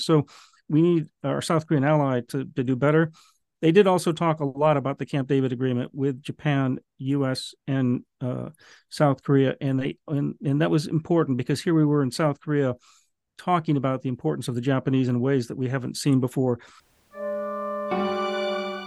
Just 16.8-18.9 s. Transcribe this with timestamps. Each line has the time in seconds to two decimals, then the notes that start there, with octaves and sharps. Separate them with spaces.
17.12 G#3 D5
17.91 G3 F#4 D6 F#6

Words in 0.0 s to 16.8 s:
So we need our South Korean ally to, to do better. They did also talk a lot about the Camp David agreement with Japan, U.S., and uh, South Korea, and they and, and that was important because here we were in South Korea talking about the importance of the Japanese in ways that we haven't seen before.